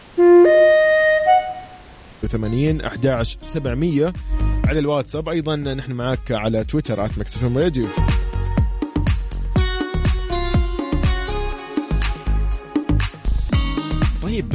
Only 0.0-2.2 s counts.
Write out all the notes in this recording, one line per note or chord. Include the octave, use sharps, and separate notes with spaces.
F4
D#5
F#5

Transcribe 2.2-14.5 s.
وثمانين أحداش سبعمية على الواتساب. أيضا نحن معك على تويتر مكسفم راديو. طيب